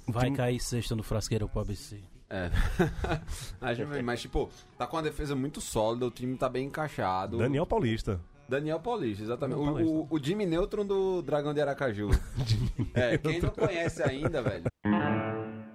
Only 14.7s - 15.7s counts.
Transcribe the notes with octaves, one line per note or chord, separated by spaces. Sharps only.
G#2
F3
D3
A2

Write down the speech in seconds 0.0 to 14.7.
Vai cair sexta no frasqueiro pro ABC. É. Mas, tipo, tá com uma defesa muito sólida, o time tá bem encaixado. Daniel Paulista. Daniel Paulista, exatamente. Daniel O, Paulista. o, o Jimmy Neutron do Dragão de Aracaju. é, quem não conhece ainda, velho.